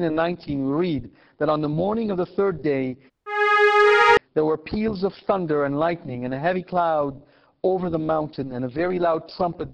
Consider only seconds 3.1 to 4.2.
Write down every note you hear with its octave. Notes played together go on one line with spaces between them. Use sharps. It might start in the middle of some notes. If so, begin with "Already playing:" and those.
G#4
A#4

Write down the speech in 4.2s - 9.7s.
there were peals of thunder and lightning and a heavy cloud over the mountain and a very loud trumpet